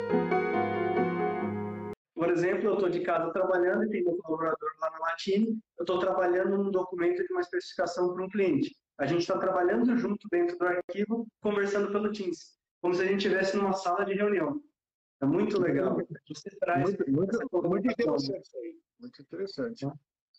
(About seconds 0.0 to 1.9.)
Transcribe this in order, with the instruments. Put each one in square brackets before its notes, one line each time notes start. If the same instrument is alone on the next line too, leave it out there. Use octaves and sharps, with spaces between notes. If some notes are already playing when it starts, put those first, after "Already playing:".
Already playing: [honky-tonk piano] G#2 A#4 B4
F3 B3 G#4
F#4
G#2 F4
F4
F3 B3 F#4
G#4
G#2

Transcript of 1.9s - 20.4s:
Por exemplo, eu estou de casa trabalhando e tem meu colaborador lá na Latine, eu estou trabalhando num documento de uma especificação para um cliente. A gente está trabalhando junto dentro do arquivo, conversando pelo Teams, como se a gente estivesse numa sala de reunião. É muito legal. Você traz muito, muito, muito interessante Muito interessante.